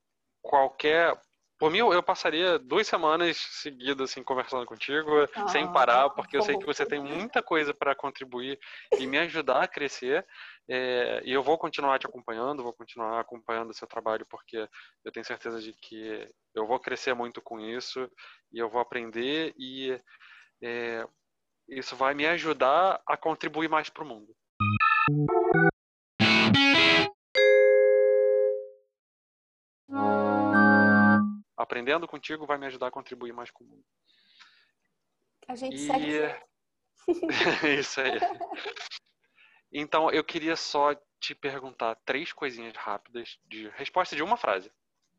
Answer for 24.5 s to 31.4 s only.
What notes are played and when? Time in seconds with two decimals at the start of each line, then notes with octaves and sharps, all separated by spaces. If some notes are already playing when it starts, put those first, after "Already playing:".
24.60 G#2 D#6
24.80 A5 D#6 E6
25.08 D3
25.28 F4 F#4 A4
25.54 E3 G4 F#5
26.20 A2 F#4
26.54 C#4
26.75 E4 G#4
27.35 G#4 C5
29.91 G#2 C#4
30.53 G#3 D6 G6